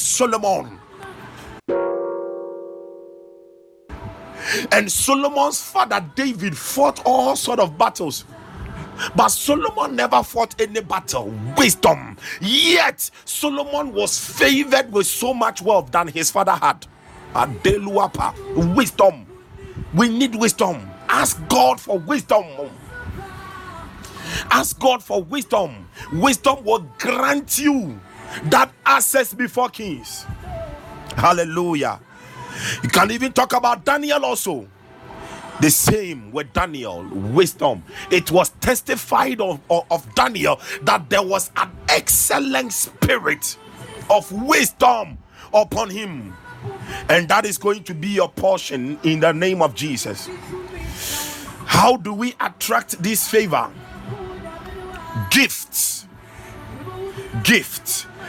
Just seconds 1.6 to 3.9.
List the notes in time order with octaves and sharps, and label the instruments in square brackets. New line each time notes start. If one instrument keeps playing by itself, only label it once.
[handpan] F4 G4 A#4 B4 C#5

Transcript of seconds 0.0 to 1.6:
Solomon.